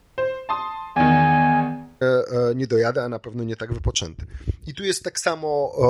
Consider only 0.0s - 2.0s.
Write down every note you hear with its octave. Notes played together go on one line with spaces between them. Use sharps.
C5
A5 C6 D#6
E2 D#3 G#5